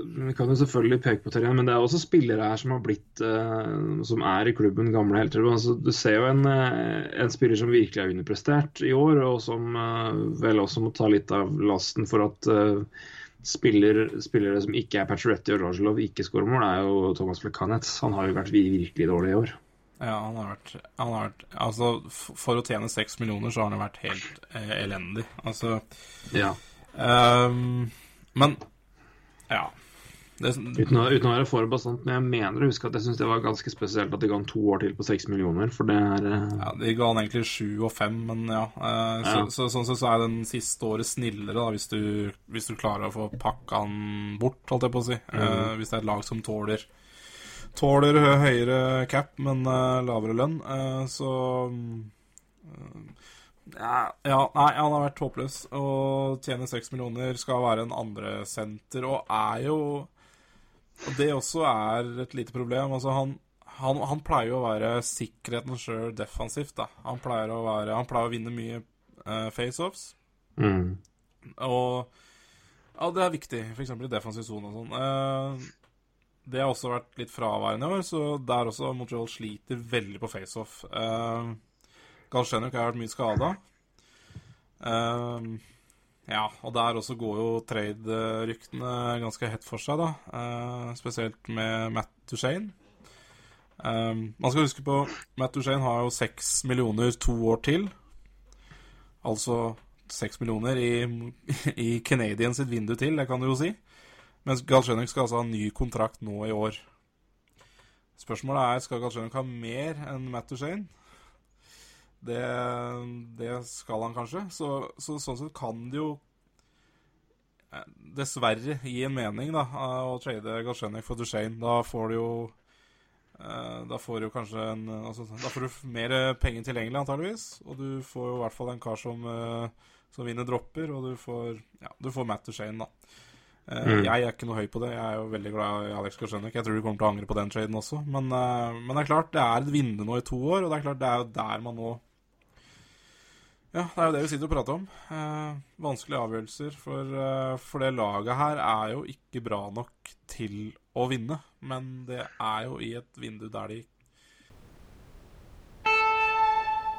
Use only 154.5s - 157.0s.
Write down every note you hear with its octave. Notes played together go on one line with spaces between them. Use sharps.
A4 A5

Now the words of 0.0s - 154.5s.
Vi kan jo selvfølgelig peke på Terjen, men det er også spillere her som har blitt eh, Som er i klubben, gamle helter. Altså, du ser jo en, eh, en spiller som virkelig er underprestert i år, og som eh, vel også må ta litt av lasten for at eh, spiller, spillere som ikke er Pacioretty og Rogelov, ikke skårer mål, er jo Thomas Plekanec. Han har jo vært virkelig dårlig i år. Ja, han har vært, han har vært Altså, for å tjene seks millioner, så har han vært helt eh, elendig. Altså Ja. Um, Men ja. Det, Uten å, uten å være for bastant, men jeg mener å huske at jeg syns det var ganske spesielt at de ga han to år til på seks millioner, for det er eh, ja, De ga han egentlig sju og fem, men ja. eh, så, Ja. Så, sånn sett så er den siste året snillere, da, hvis du, hvis du klarer å få pakka han bort, holdt jeg på å si. Eh, hvis det er et lag som tåler Tåler høyere cap, men eh, lavere lønn, så mm, ja, ja, nei, han har vært håpløs. Å tjene seks millioner skal være en andresenter, og er jo Og det også er et lite problem. Altså, han, han, han pleier jo å være sikkerheten sjøl defensivt, da. Han pleier å, være, han pleier å vinne mye uh, faceoffs. mm. Og ja, det er viktig, f.eks. i defensiv sone og sånn. Uh, det har også vært litt fraværende i år, så der også Montreal sliter veldig på faceoff. Uh, Galsjenuk har vært mye skada. Ja, og der også går jo trade-ryktene ganske hett for seg, da. Eh, spesielt med Matt Duchene. Um, man skal huske på Matt Duchene har jo seks millioner to år til. Altså seks millioner i, i Canadian sitt vindu til, det kan du jo si. Mens Galchenyuk skal altså ha ny kontrakt nå i år. Spørsmålet er skal Galchenyuk ha mer enn Matt Duchene. Det, det skal han kanskje. Så, så sånn sett kan det jo eh, dessverre gi en mening da, å trade Galchenyuk for Duchene. Da får du jo eh, da får du kanskje en altså, Da får du mer penger tilgjengelig, antageligvis. Og du får jo i hvert fall en kar som, eh, som vinner dropper, og du får, ja, du får Matt Duchene, da. Mm. Jeg er ikke noe høy på det. Jeg er jo veldig glad i Alex Korsenek. Jeg tror du kommer til å angre på den traden også. Men, eh, men det er klart, det er et vindu nå i to år, og det er klart det er jo der man nå Ja, det er jo det vi sitter og prater om. Eh, vanskelige avgjørelser. For, eh, for det laget her er jo ikke bra nok til å vinne. Men det er jo i et vindu der de